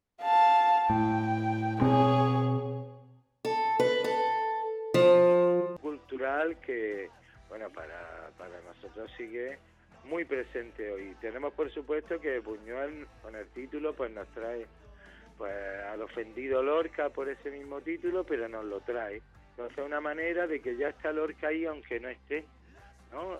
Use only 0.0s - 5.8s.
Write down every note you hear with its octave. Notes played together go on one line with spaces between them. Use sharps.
F5 A5
A2 G5
B2 C4 G#4 C#5
A4
B4
A4
F3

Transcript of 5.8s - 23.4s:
cultural que bueno para, para nosotros sigue muy presente hoy. Tenemos por supuesto que Buñuel con el título pues nos trae pues al ofendido Lorca por ese mismo título, pero nos lo trae. Entonces, una manera de que ya está Lorca ahí, aunque no esté, ¿no?